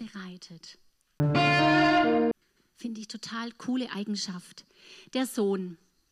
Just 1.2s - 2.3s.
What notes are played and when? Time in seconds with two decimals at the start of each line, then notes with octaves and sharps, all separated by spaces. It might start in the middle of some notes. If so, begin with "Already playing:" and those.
Already playing: D3
1.36 F4
1.58 D#4
2.03 A#3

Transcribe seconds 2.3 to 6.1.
Finde ich total coole Eigenschaft. Der Sohn,